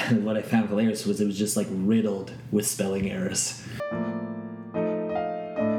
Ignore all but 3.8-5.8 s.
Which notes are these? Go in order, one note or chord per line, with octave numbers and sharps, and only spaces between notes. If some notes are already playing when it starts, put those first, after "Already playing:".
Already playing: D5
A2 F3 A#3
F3 A3 D#4 D#5
D#5
F5
A2 A3 D4 D#5